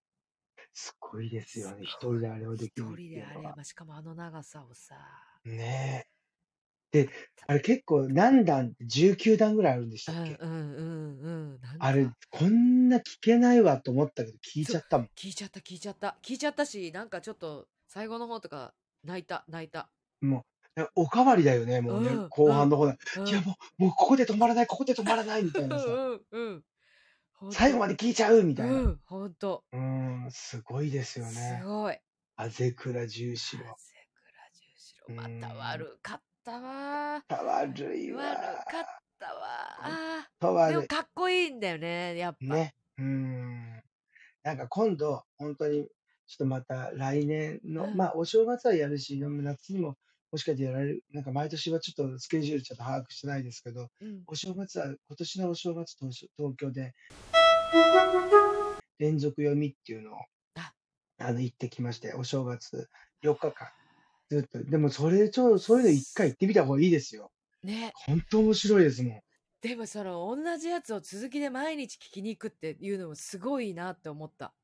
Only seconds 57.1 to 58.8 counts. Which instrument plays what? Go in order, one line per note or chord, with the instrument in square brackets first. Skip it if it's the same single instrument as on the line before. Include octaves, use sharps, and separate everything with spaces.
[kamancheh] E5
[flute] E4 [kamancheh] E5
[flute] F#4
F#4
G#4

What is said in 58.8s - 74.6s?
連続読みっていうのを、あ、あの、行ってきまして、お正月 4日間、ずっと。でも、それ、ちょ、そういうの一回行ってみた方がいいですよ。ね。本当面白いですもん。でもその同じやつを続きで毎日聞きに行くっていうのもすごいなって思った。